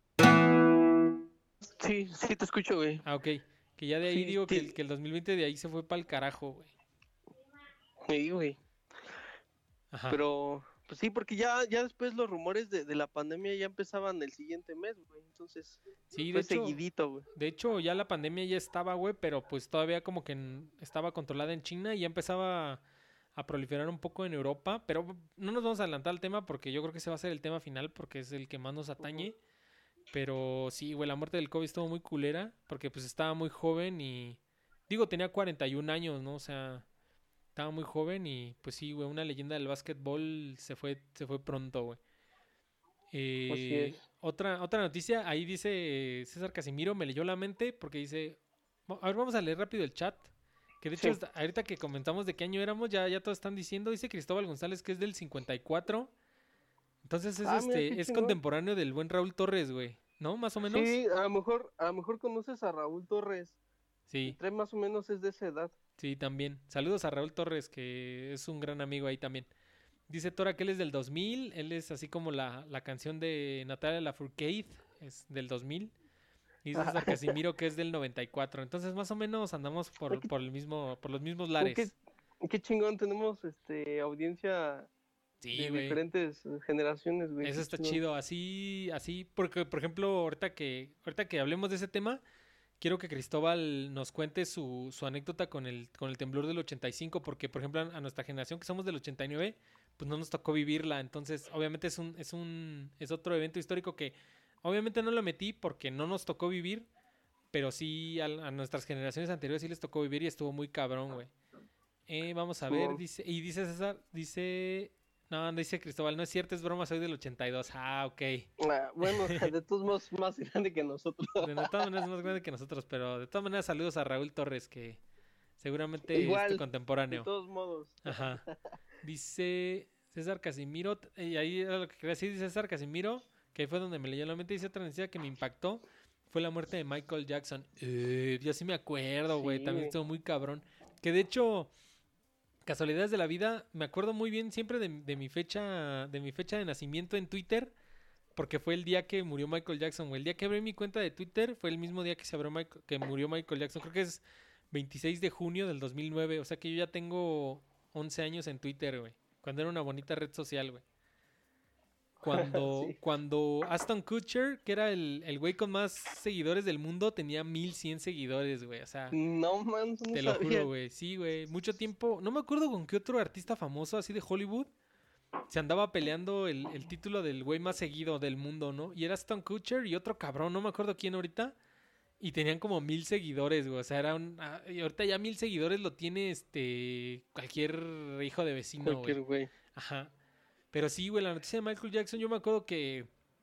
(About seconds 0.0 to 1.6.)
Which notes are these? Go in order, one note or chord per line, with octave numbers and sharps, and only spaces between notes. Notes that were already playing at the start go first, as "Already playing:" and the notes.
E3 B3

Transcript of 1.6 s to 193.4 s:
Sí, sí te escucho, güey. Ah, ok. Que ya de ahí Sí, digo que, el, que el 2020 de ahí se fue para el carajo, güey. Sí, güey. Ajá. Pero, pues sí, porque ya, ya después los rumores de, de la pandemia ya empezaban el siguiente mes, güey. Entonces, sí, de fue hecho, seguidito, güey. De hecho, ya la pandemia ya estaba, güey, pero pues todavía como que estaba controlada en China y ya empezaba a proliferar un poco en Europa. Pero no nos vamos a adelantar al tema porque yo creo que ese va a ser el tema final porque es el que más nos atañe. Pero sí, güey, la muerte del COVID estuvo muy culera porque pues estaba muy joven y... Digo, tenía 41 años, ¿no? O sea, estaba muy joven y pues sí, güey, una leyenda del básquetbol se fue, se fue pronto, güey. Eh. Otra, otra noticia, ahí dice César Casimiro, me leyó la mente porque dice, a ver, vamos a leer rápido el chat. Que de hecho, Sí. ahorita que comentamos de qué año éramos, ya, ya todos están diciendo, dice Cristóbal González que es del 54. Entonces es, Ah, este, qué es chingón. contemporáneo del buen Raúl Torres, güey. ¿No? Más o menos. Sí, a lo mejor, a lo mejor conoces a Raúl Torres. Sí, Trae más o menos es de esa edad. sí, también. Saludos a Raúl Torres, que es un gran amigo ahí también. Dice Tora que él es del 2000, él es así como la, la canción de Natalia Lafourcade, es del 2000. Y dice César Casimiro que es del 94. Entonces más o menos andamos por, por el mismo, por los mismos Qué, lares. qué chingón, tenemos este audiencia Sí, de güey. diferentes generaciones, güey. Eso está chido, así, así, porque por ejemplo, ahorita que, ahorita que hablemos de ese tema, quiero que Cristóbal nos cuente su, su anécdota con el, con el temblor del 85, porque por ejemplo a nuestra generación que somos del 89, pues no nos tocó vivirla, entonces obviamente es un, es un, es otro evento histórico que obviamente no lo metí porque no nos tocó vivir, pero sí a, a nuestras generaciones anteriores sí les tocó vivir y estuvo muy cabrón, güey. Eh, vamos a ver, dice, y dice César, dice, no, no dice Cristóbal, no es cierto, es broma, soy del 82. Ah, ok. Ah, bueno, de todos modos, más grande que nosotros. De todas maneras es más grande que nosotros, pero de todas maneras saludos a Raúl Torres, que seguramente Igual, es tu De contemporáneo. todos modos. Ajá. Dice César Casimiro, y ahí era lo que quería decir, dice César Casimiro, que fue donde me leyó la mente, dice otra noticia que me impactó, fue la muerte de Michael Jackson. Eh, yo sí me acuerdo, güey, Sí, también estuvo muy cabrón. Que de hecho, casualidades de la vida, me acuerdo muy bien siempre de, mi fecha, de mi fecha de nacimiento en Twitter, porque fue el día que murió Michael Jackson, güey. El día que abrí mi cuenta de Twitter fue el mismo día que se abrió Michael- que murió Michael Jackson. Creo que es 26 de junio del 2009, o sea que yo ya tengo 11 años en Twitter, güey. Cuando era una bonita red social, güey. Cuando, Sí. cuando Aston Kutcher, que era el, el güey con más seguidores del mundo, tenía 1100 seguidores, güey. O sea, No, man, no te lo sabía. juro, güey. Sí, güey. Mucho tiempo. No me acuerdo con qué otro artista famoso así de Hollywood se andaba peleando el, el título del güey más seguido del mundo, ¿no? Y era Aston Kutcher y otro cabrón, no me acuerdo quién ahorita. Y tenían como mil seguidores, güey. O sea, era un. ah, y ahorita ya mil seguidores lo tiene este. cualquier hijo de vecino, Cualquier güey. güey. Ajá. Pero sí, güey, la noticia de Michael Jackson, yo me acuerdo que